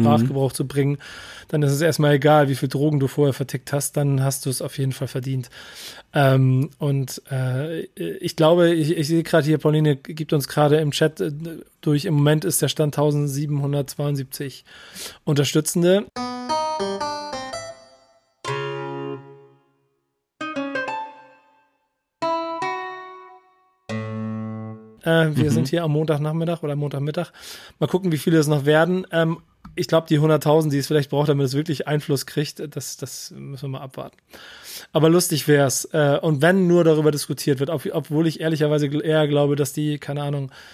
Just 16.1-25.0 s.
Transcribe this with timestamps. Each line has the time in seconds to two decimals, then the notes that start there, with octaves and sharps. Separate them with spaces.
16.16 B3
16.49 D#4
16.80 G3
17.01 D4
17.33 C4
17.53 E5
18.45 C#3 F4
20.41 D#4
20.56 C#4
20.75 C5
20.88 A5
22.22 E4
22.62 F#4
23.89 A2